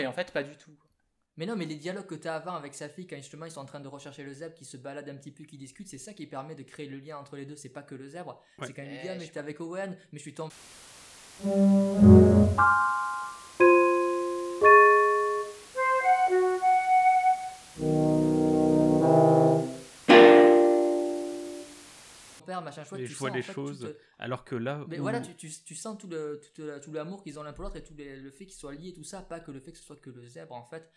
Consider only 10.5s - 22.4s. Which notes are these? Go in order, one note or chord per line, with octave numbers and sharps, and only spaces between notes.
G3
F#2 A#2 F#3 G#3
G#5 C6 D6 F6 G6
F4 C5 C6 G#6 D#7
G#4 D#5 C#6 A6 D#7
C5
F#5
F#4
F#5
B1 D#3
C3 D#3 E3
D4 F4 G4 A#4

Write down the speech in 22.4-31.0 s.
père, machin chouette. Mais tu je vois sens, les en fait, choses. euh, Alors que là, Mais où- voilà, tu, tu, tu sens tout le, tout, le- tout l'amour qu'ils ont l'un pour l'autre et tout les- le fait qu'ils soient liés, tout ça, pas que le fait que ce soit que le zèbre en fait.